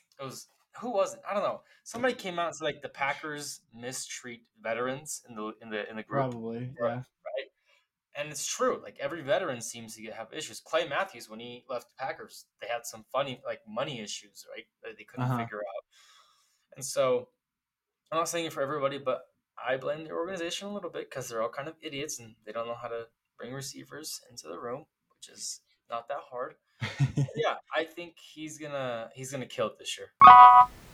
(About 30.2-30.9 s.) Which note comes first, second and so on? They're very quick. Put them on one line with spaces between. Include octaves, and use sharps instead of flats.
C#6 D#6 F#5 B5